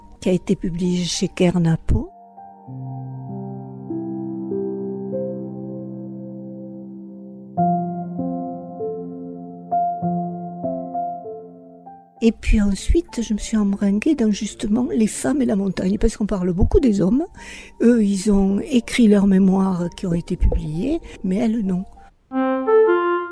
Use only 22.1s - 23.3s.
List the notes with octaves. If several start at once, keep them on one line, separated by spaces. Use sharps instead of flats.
C4
A4
F4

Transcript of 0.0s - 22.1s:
qui a été publié chez Kernapo. Et puis ensuite, je me suis embringuée dans justement les femmes et la montagne, parce qu'on parle beaucoup des hommes. Eux, ils ont écrit leurs mémoires qui ont été publiées, mais elles, non.